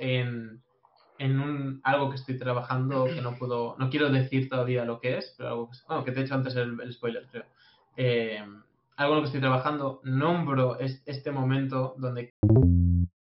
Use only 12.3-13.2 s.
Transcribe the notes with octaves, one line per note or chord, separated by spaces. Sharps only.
G#2
A2
C3
F2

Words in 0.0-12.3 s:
en, en un algo que estoy trabajando que no puedo, no quiero decir todavía lo que es, pero algo que, bueno, que te he hecho antes el, spoiler, creo. Eh, algo en lo que estoy trabajando, nombro este momento donde